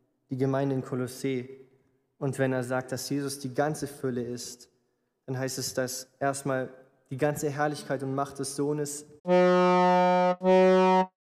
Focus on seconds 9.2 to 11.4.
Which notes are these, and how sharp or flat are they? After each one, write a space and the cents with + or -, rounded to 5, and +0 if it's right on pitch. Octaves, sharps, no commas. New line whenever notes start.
F#3 -45
F#3 +10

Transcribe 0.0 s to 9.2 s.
die Gemeinde in Kolossee und wenn er sagt, dass Jesus die ganze Fülle ist, dann heißt es, dass erstmal die ganze Herrlichkeit und Macht des Sohnes